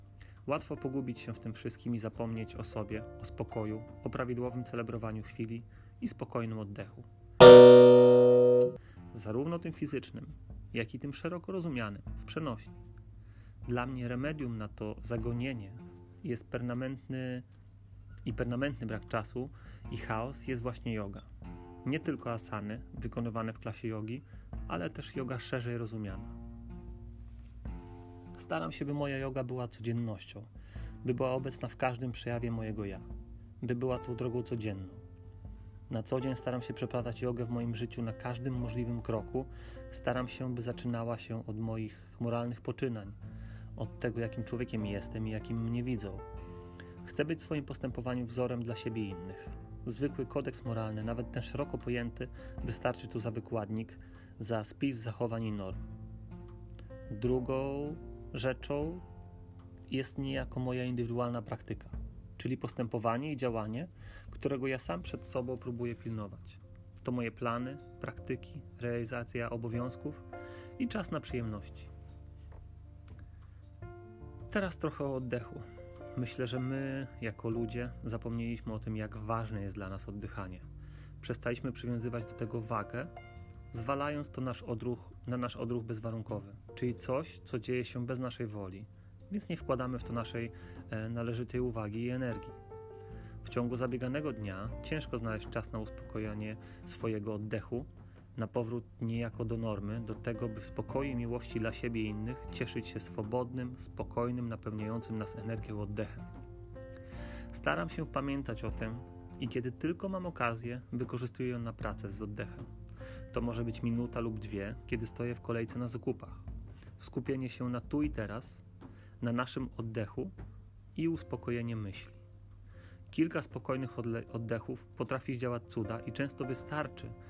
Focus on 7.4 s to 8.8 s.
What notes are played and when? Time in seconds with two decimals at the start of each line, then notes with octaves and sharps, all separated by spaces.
7.41 B2 A#4 D5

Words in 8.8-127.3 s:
zarówno tym fizycznym, jak i tym szeroko rozumianym, w przenośni. Dla mnie remedium na to zagonienie jest permanentny i permanentny brak czasu i chaos jest właśnie yoga. Nie tylko asany wykonywane w klasie jogi, ale też yoga szerzej rozumiana. Staram się, by moja yoga była codziennością, by była obecna w każdym przejawie mojego ja, by była tą drogą codzienną na co dzień staram się przeplatać jogę w moim życiu na każdym możliwym kroku. Staram się, by zaczynała się od moich moralnych poczynań, od tego, jakim człowiekiem jestem i jakim mnie widzą. Chcę być w swoim postępowaniu wzorem dla siebie i innych. Zwykły kodeks moralny, nawet ten szeroko pojęty, wystarczy tu za wykładnik, za spis zachowań i norm. Drugą rzeczą jest niejako moja indywidualna praktyka czyli postępowanie i działanie, którego ja sam przed sobą próbuję pilnować. To moje plany, praktyki, realizacja obowiązków i czas na przyjemności. Teraz trochę o oddechu. Myślę, że my, jako ludzie, zapomnieliśmy o tym, jak ważne jest dla nas oddychanie. Przestaliśmy przywiązywać do tego wagę, zwalając to nasz odruch, na nasz odruch bezwarunkowy, czyli coś, co dzieje się bez naszej woli, więc nie wkładamy w to naszej e, należytej uwagi i energii. W ciągu zabieganego dnia ciężko znaleźć czas na uspokojenie swojego oddechu, na powrót niejako do normy, do tego, by w spokoju i miłości dla siebie i innych cieszyć się swobodnym, spokojnym, napełniającym nas energią oddechem. Staram się pamiętać o tym i kiedy tylko mam okazję, wykorzystuję ją na pracę z oddechem. To może być minuta lub dwie, kiedy stoję w kolejce na zakupach. Skupienie się na tu i teraz na naszym oddechu i uspokojenie myśli. Kilka spokojnych oddechów potrafi zdziałać cuda i często wystarczy,